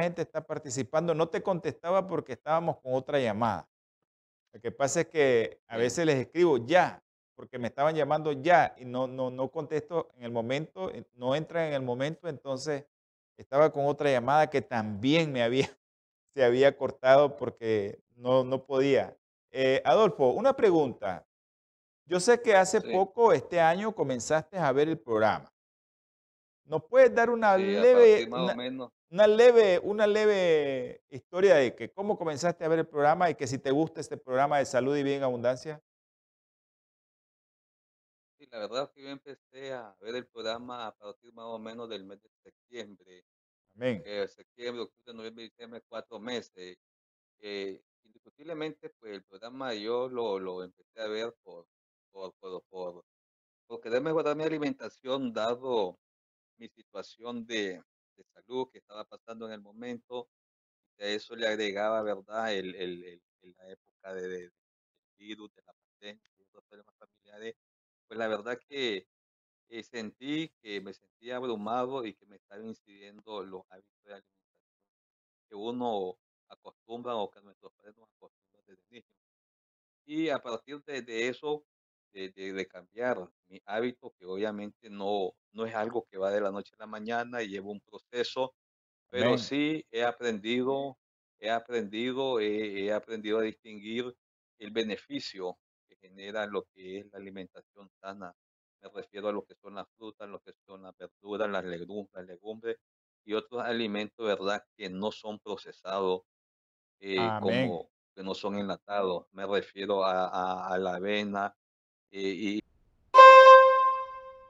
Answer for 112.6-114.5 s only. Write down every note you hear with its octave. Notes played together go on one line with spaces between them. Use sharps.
C5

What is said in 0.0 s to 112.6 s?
gente está participando. No te contestaba porque estábamos con otra llamada. Lo que pasa es que a veces les escribo ya, porque me estaban llamando ya y no, no, no contesto en el momento, eh, no entra en el momento, entonces estaba con otra llamada que también me había se había cortado porque no, no podía. Eh, Adolfo, una pregunta. Yo sé que hace Sí. poco, este año, comenzaste a ver el programa. ¿Nos puedes dar una Sí, leve, una, menos. una leve, una leve historia de que cómo comenzaste a ver el programa y que si te gusta este programa de salud y bien en abundancia? Sí, la verdad es que yo empecé a ver el programa a partir más o menos del mes de septiembre. Amén. eh, septiembre, octubre, noviembre, diciembre, cuatro meses. Eh, indiscutiblemente, pues el programa yo lo, lo empecé a ver por, por, por, por, por querer mejorar mi alimentación, dado mi situación de, de salud que estaba pasando en el momento. Y a eso le agregaba, ¿verdad?, el, el, el- el- la época de, de- del virus, de la pandemia, otros problemas familiares. Pues la verdad que eh, sentí que me sentía abrumado y que me estaban incidiendo los hábitos de alimentación que uno acostumbra o que nuestros padres nos acostumbran desde niños. Y a partir de, de eso, de, de- de cambiar mi hábito, que obviamente no, no es algo que va de la noche a la mañana y lleva un proceso, pero Amén. sí he aprendido, he aprendido, he, he aprendido a distinguir el beneficio que genera lo que es la alimentación sana. Me refiero a lo que son las frutas, lo que son las verduras, las legumbres, las legumbres y otros alimentos, ¿verdad?, que no son procesados eh, como que no son enlatados. Me refiero a, a- a la avena y,